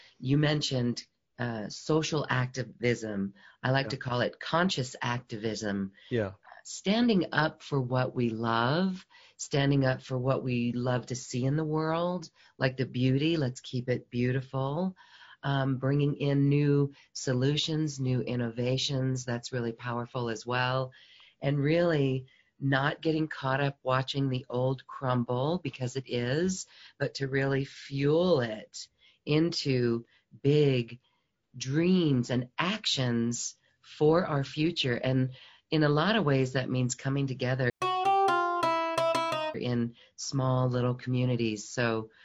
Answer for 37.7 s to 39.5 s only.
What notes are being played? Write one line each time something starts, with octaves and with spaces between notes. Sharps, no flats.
F#4
G4
F4
E4
E4
E4
D#4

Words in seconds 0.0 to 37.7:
you mentioned uh, social activism. I like yeah. to call it conscious activism. Yeah. Standing up for what we love standing up for what we love to see in the world, like the beauty. Let's keep it beautiful. Um, bringing in new solutions, new innovations. That's really powerful as well. And really not getting caught up watching the old crumble because it is, but to really fuel it into big dreams and actions for our future. And in a lot of ways, that means coming together